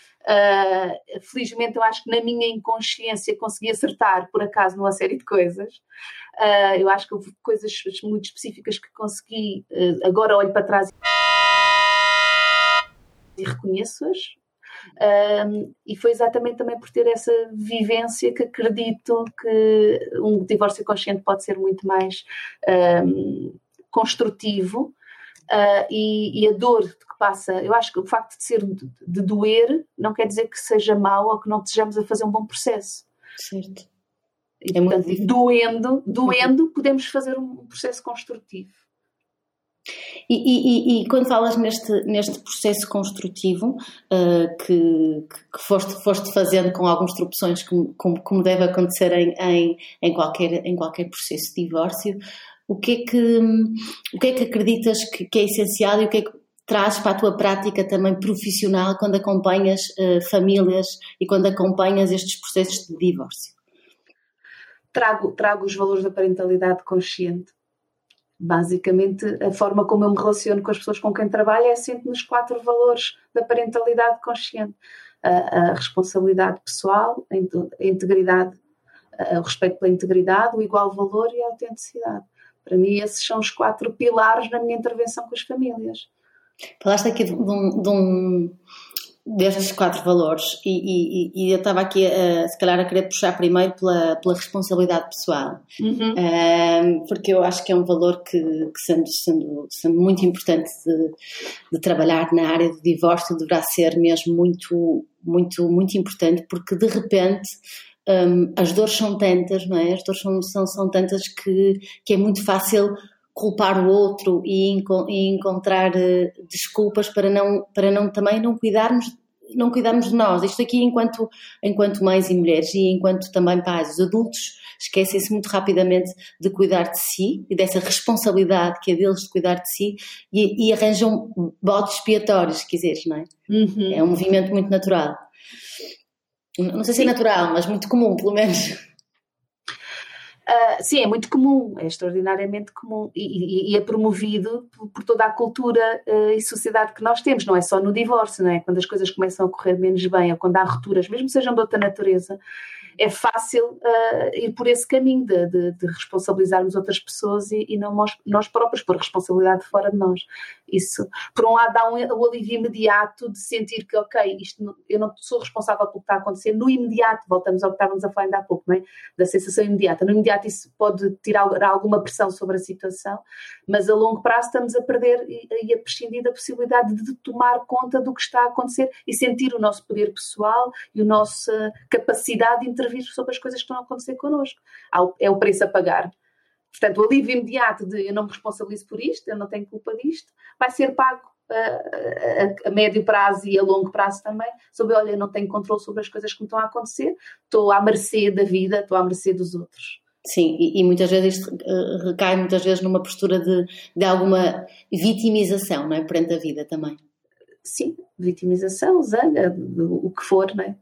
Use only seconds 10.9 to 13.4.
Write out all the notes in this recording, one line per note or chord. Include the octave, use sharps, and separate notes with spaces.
D#5 F5 B5